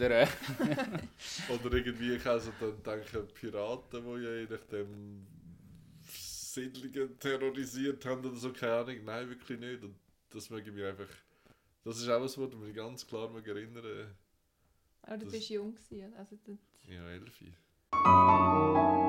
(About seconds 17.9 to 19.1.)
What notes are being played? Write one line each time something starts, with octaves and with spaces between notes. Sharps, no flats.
C#6
F#2 B5 D#6
A5 C#6
D#3
E5 G#5